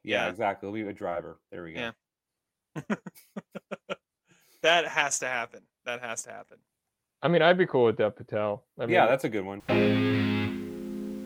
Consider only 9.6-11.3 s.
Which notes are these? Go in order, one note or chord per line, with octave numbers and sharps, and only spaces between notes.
A2 F3 G#3 C4
A2
G#2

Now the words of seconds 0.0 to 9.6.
Yeah, Yeah, exactly. He'll be a driver. There we go. Yeah. that has to happen. That has to happen. I mean, I'd be cool with Dev Patel. I mean, yeah, that's a good one.